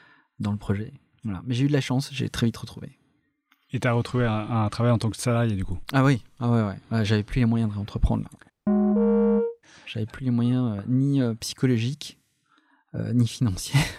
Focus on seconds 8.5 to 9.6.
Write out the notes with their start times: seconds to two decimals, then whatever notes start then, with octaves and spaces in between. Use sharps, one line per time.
8.67 G#3 F#4
8.95 A#4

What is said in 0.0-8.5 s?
dans le projet. Voilà. Mais j'ai eu de la chance, j'ai très vite retrouvé. Et tu as retrouvé un, un travail en tant que salarié du coup? Ah oui, ah ouais, ouais. Ouais, j'avais plus les moyens de réentreprendre.